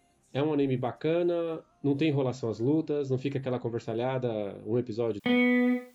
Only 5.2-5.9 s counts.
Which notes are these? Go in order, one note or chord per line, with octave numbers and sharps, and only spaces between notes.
B3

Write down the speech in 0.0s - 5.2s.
É um anime bacana, não tem enrolação às lutas, não fica aquela conversalhada, um episódio,